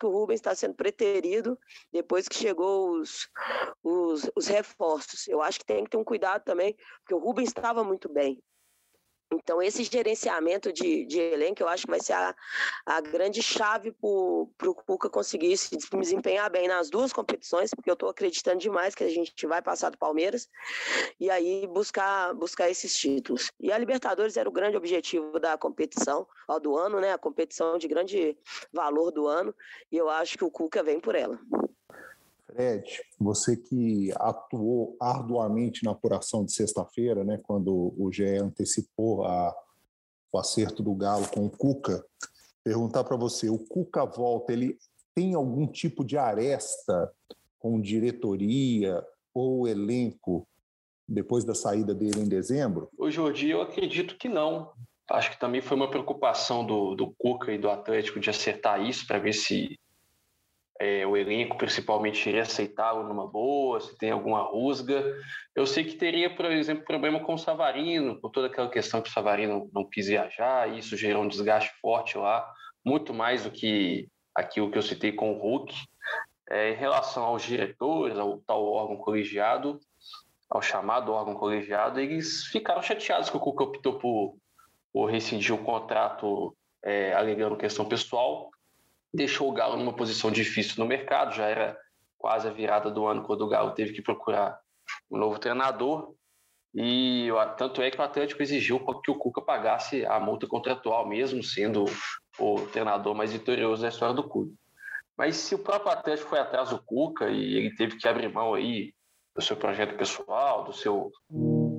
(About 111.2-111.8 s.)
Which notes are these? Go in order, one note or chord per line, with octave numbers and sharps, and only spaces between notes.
A#2 D#3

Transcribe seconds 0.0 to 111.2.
o Rubens está sendo preterido depois que chegou os, os, os reforços. Eu acho que tem que ter um cuidado também, porque o Rubens estava muito bem. Então, esse gerenciamento de, de elenco, eu acho que vai ser a, a grande chave para o Cuca conseguir se desempenhar bem nas duas competições, porque eu estou acreditando demais que a gente vai passar do Palmeiras e aí buscar, buscar esses títulos. E a Libertadores era o grande objetivo da competição, do ano, né? A competição de grande valor do ano, e eu acho que o Cuca vem por ela. Fred, você que atuou arduamente na apuração de sexta-feira, né, quando o GE antecipou a, o acerto do Galo com o Cuca, perguntar para você, o Cuca volta, ele tem algum tipo de aresta com diretoria ou elenco depois da saída dele em dezembro? O Jordi, eu acredito que não. Acho que também foi uma preocupação do, do Cuca e do Atlético de acertar isso para ver se é, o elenco principalmente aceitá-lo numa boa, se tem alguma rusga. Eu sei que teria, por exemplo, problema com o Savarino, por toda aquela questão que o Savarino não quis viajar, e isso gerou um desgaste forte lá, muito mais do que aquilo que eu citei com o Hulk. É, em relação aos diretores, ao tal órgão colegiado, ao chamado órgão colegiado, eles ficaram chateados que o Cuca optou por, por rescindir o contrato é, alegando questão pessoal, deixou o Galo numa posição difícil no mercado, já era quase a virada do ano quando o Galo teve que procurar um novo treinador. E tanto é que o Atlético exigiu que o Cuca pagasse a multa contratual, mesmo sendo o treinador mais vitorioso da história do clube. Mas se o próprio Atlético foi atrás do Cuca e ele teve que abrir mão aí do seu projeto pessoal, do seu